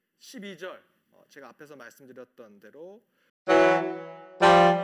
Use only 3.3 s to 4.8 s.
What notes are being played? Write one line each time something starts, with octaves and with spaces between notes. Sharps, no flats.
E3 F#3
F3 G3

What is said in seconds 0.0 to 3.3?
12절 어, 제가 앞에서 말씀드렸던 대로